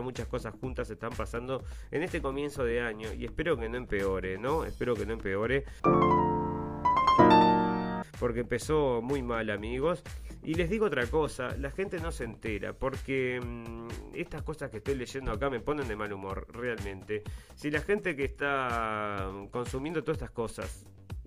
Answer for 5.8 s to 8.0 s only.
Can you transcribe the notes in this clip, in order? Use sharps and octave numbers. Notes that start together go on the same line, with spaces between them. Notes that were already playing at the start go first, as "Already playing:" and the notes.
F2 D3 F3 A3 D6
C#6
C6
B5
A#5
B5
C6
C6
A#2 F#3 A#3 D#4 B5
A5
A5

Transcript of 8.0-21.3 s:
porque empezó muy mal, amigos. Y les digo otra cosa, la gente no se entera, porque mm, estas cosas que estoy leyendo acá me ponen de mal humor, realmente. Si la gente que está consumiendo todas estas cosas